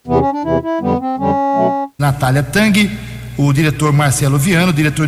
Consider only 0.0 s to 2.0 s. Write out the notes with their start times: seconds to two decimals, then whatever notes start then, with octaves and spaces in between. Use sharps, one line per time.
0.07 E2 C3 E3 B3
0.19 C#4
0.32 D4
0.44 E2 C3 E3 E4
0.62 E4
0.81 F2 D3 G3 B3
0.99 C4
1.17 F2 D3 G3 C#4
1.54 B2 F#3 A3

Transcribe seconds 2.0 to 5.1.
Natália Tang, o diretor Marcelo Viano, o diretor